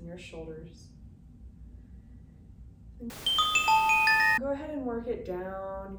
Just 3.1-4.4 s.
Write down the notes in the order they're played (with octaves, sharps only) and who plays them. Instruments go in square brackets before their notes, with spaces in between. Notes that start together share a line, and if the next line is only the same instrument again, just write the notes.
[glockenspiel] G7
D#6
E7
A5
D#7
A6
A#6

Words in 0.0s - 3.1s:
in your shoulders. And